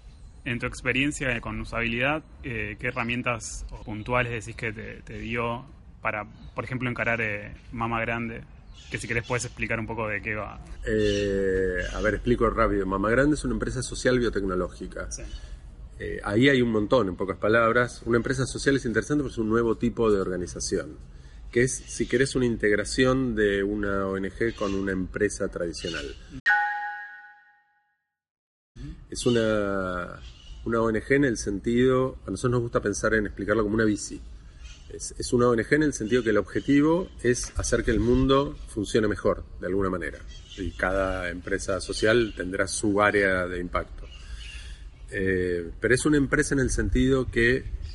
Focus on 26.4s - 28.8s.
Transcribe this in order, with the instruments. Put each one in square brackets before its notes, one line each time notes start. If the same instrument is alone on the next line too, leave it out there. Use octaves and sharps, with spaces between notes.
[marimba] G#5 F#6 G#6 A#6